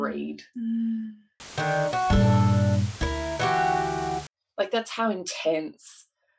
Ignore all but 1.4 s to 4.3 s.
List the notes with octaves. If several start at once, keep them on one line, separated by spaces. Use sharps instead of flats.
D3 D#3
F#4
G2 A#2 D4 A4
D2 E4 A#4
E3 F#4 G4